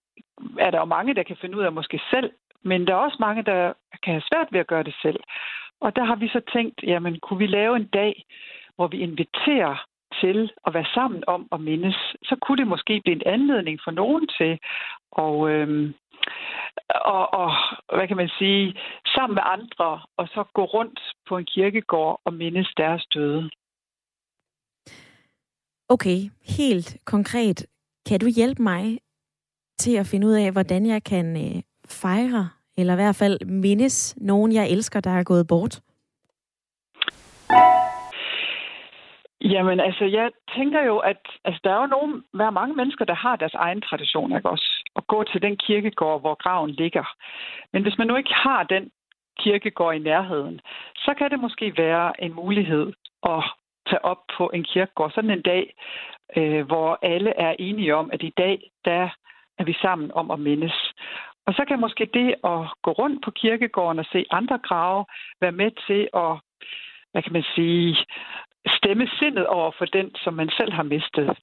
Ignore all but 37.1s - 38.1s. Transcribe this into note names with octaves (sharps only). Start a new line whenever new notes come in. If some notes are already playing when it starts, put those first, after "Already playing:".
E5 F#5 A5 B5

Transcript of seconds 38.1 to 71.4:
Jamen, altså, jeg tænker jo, at altså, der er jo nogen, der er mange mennesker, der har deres egen tradition, ikke også? At gå til den kirkegård, hvor graven ligger. Men hvis man nu ikke har den kirkegård i nærheden, så kan det måske være en mulighed at tage op på en kirkegård sådan en dag, øh, hvor alle er enige om, at i dag, der er vi sammen om at mindes. Og så kan måske det at gå rundt på kirkegården og se andre grave være med til at, hvad kan man sige, stemme sindet over for den, som man selv har mistet.